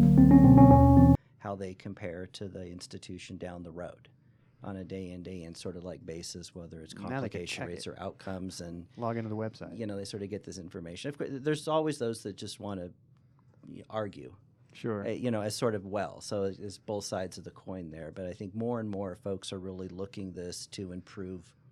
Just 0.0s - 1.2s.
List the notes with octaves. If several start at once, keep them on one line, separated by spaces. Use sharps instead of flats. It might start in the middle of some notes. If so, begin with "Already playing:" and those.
Already playing: C#2 D3 F#3 A#3
C#2 C4
C#4
B2 C4
C#4
D#2 C#4
E3 C4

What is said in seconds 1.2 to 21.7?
how they compare to the institution down the road on a day in day in sort of like basis whether it's complication rates it. or outcomes and log into the website. you know they sort of get this information. Of course, there's always those that just want to argue. Sure. Uh, you know, as sort of well. So it's both sides of the coin there. But I think more and more folks are really looking this to improve